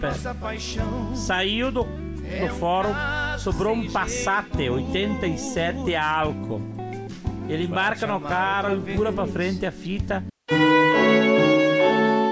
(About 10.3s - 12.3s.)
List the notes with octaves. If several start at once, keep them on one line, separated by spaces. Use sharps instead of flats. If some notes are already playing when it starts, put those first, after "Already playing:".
D#3 B4
A3 C#4 F#4 C#5
D#3 C#5
A3 C#4 F#4 A4